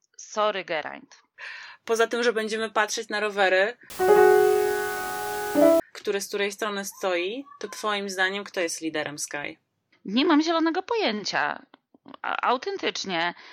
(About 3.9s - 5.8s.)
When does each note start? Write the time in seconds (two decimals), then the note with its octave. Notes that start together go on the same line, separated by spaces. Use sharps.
3.99 F#4
4.08 G#4
4.16 F#4
5.55 D4
5.61 E4